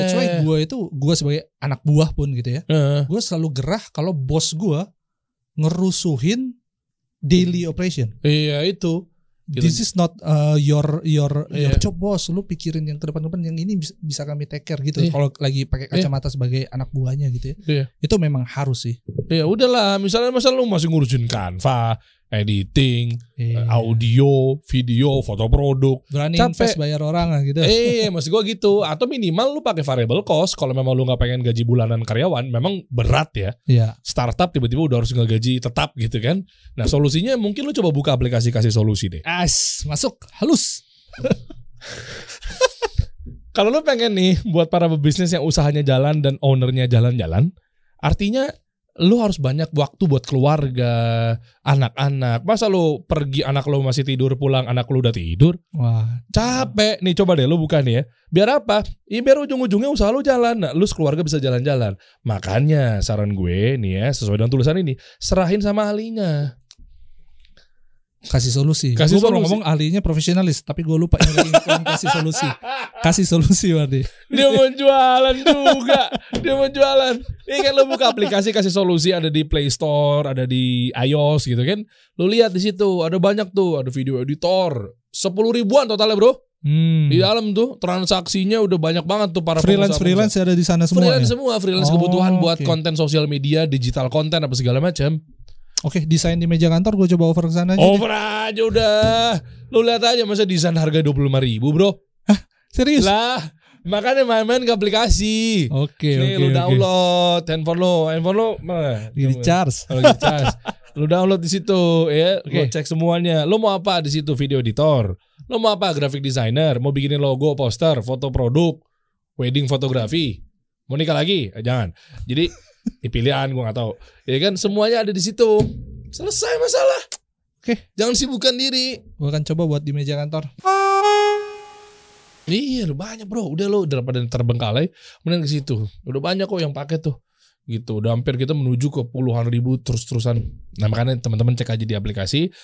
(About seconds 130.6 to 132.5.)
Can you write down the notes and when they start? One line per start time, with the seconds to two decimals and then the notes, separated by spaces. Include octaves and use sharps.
130.66 G4
131.02 G#4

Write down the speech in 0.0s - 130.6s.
That's why gue itu gue sebagai anak buah pun gitu ya. Eh, Gue selalu gerah kalau bos gue ngerusuhin daily operation. iya itu. Gitu. This is not uh, your your your Iya. job bos. Lu pikirin yang ke depan-depan yang ini bisa, bisa kami take care gitu. Iya. Kalau lagi pakai Iya. kacamata sebagai anak buahnya gitu ya. Iya. Itu memang harus sih. Ya udahlah, misalnya masa lu masih ngurusin Canva, editing, Iya. audio, video, foto produk. Berani Capek. invest bayar orang gitu. Eh, maksud gua gitu. Atau minimal lu pakai variable cost kalau memang lu nggak pengen gaji bulanan karyawan, memang berat ya. Iya. Startup tiba-tiba udah harus ngegaji tetap gitu kan. Nah, solusinya mungkin lu coba buka aplikasi kasih solusi deh. As masuk halus. Kalau lu pengen nih buat para pebisnis yang usahanya jalan dan ownernya jalan-jalan, artinya lu harus banyak waktu buat keluarga, anak-anak. Masa lu pergi anak lu masih tidur pulang, anak lu udah tidur? Wah, Capek nih coba deh lu buka nih ya. Biar apa? Ya biar ujung-ujungnya usaha lu jalan. Nah, lu sekeluarga bisa jalan-jalan. Makanya saran gue nih ya, sesuai dengan tulisan ini, serahin sama ahlinya. Kasih solusi. Kasih Gua solusi. ngomong ahlinya profesionalis, tapi gue lupa yang kasih solusi. Kasih solusi berarti. Dia mau jualan juga. Dia mau jualan. Ini kan lu buka aplikasi kasih solusi ada di Play Store, ada di iOS gitu kan. Lu lihat di situ ada banyak tuh, ada video editor. 10 ribuan totalnya, Bro. Hmm. Di dalam tuh transaksinya udah banyak banget tuh para freelance pengusaha-pengusaha. freelance ada di sana semua. freelance ya? semua freelance Oh, kebutuhan buat oke. konten sosial media digital konten apa segala macam Oke, desain di meja kantor gue coba over ke sana aja. deh. over aja udah. Lu lihat aja masa desain harga dua puluh ribu bro. Serius? lah makanya main-main ke aplikasi. Oke, nih oke, lu oke. download handphone lo handphone lo mana? Di charge. kalau di charge lu download di situ ya. Lu Oke. cek semuanya. Lu mau apa di situ? Video editor. Lu mau apa? Graphic designer. Mau bikinin logo poster foto produk wedding fotografi. Mau nikah lagi? Eh, jangan. Jadi dipilihan gue nggak tahu. Ya kan semuanya ada di situ. Selesai masalah. Oke. jangan sibukkan diri. Gue akan coba buat di meja kantor.